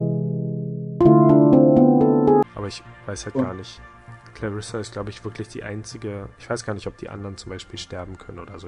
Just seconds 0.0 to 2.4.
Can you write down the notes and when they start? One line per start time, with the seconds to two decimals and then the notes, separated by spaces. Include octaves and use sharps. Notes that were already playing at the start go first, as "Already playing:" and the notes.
Already playing: C3 E3 G#3
1.01 F4
1.05 D3 A3 E4
1.29 D4
1.53 C4
1.77 B3
2.01 A4
2.27 G#4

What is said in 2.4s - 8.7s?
Aber ich weiß halt Und? gar nicht. Clarissa ist, glaube ich, wirklich die einzige. Ich weiß gar nicht, ob die anderen zum Beispiel sterben können oder so.